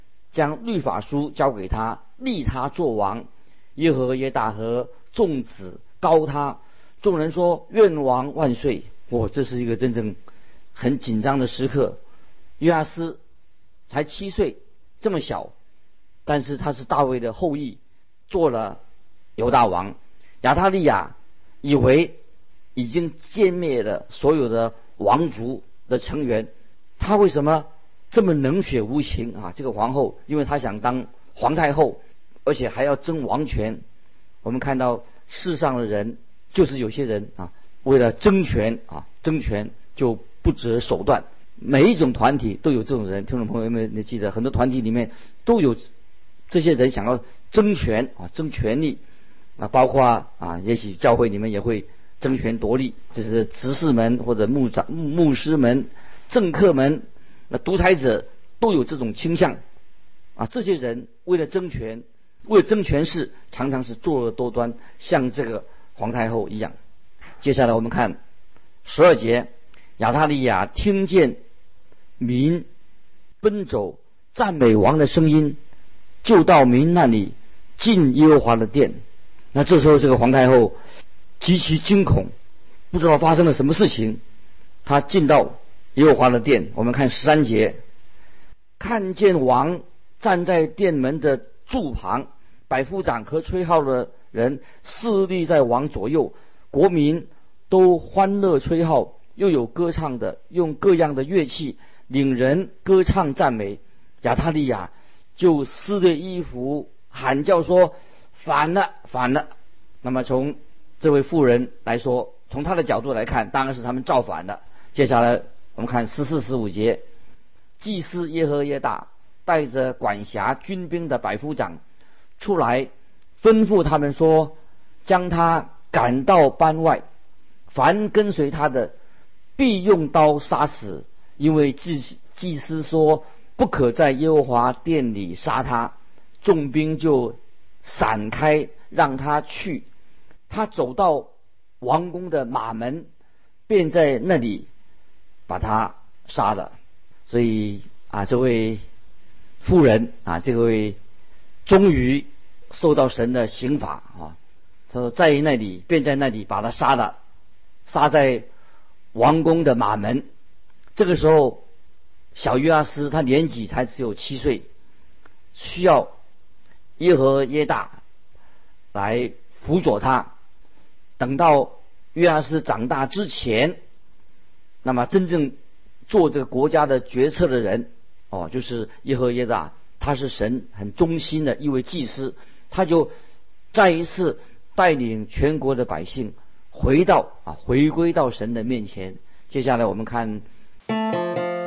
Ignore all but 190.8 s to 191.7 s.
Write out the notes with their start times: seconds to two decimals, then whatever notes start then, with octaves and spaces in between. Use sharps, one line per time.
190.89 A3
191.13 F3
191.36 F3